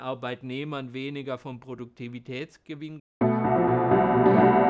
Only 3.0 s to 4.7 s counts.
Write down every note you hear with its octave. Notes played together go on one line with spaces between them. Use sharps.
B2 A3
C2
F3
B2
C2 G3
B2
G3
A3
C2 G3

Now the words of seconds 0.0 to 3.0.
Arbeitnehmern weniger vom Produktivitätsgewinn